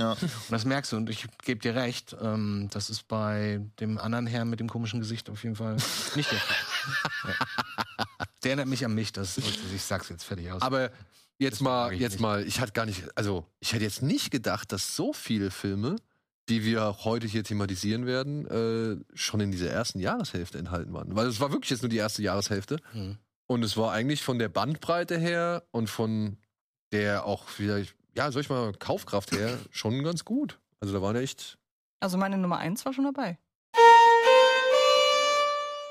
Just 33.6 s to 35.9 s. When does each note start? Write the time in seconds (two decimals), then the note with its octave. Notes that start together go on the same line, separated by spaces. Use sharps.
33.75 A#4
34.24 C5
34.73 D5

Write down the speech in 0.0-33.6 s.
ja. Und das merkst du und ich gebe dir recht, ähm, das ist bei dem anderen Herrn mit dem komischen Gesicht auf jeden Fall nicht der Fall. ja. Der erinnert mich an mich, das ich sag's jetzt fertig aus. Aber jetzt Das mal, jetzt nicht. mal, ich hatte gar nicht, also ich hätte jetzt nicht gedacht, dass so viele Filme, die wir auch heute hier thematisieren werden, äh, schon in dieser ersten Jahreshälfte enthalten waren. Weil es war wirklich jetzt nur die erste Jahreshälfte. Mhm. Und es war eigentlich von der Bandbreite her und von der auch vielleicht, ja, soll ich mal, Kaufkraft her schon ganz gut. Also da waren echt Also meine Nummer eins war schon dabei.